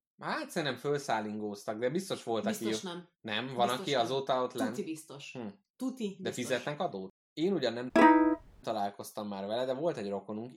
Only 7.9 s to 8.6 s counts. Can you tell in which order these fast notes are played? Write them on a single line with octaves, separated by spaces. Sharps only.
E4 B4 D#4